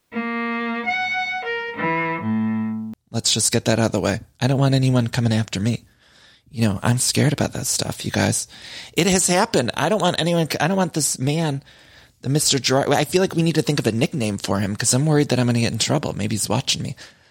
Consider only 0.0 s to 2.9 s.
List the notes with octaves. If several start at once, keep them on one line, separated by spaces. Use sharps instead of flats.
A#3
F#5
A#4
E3
A2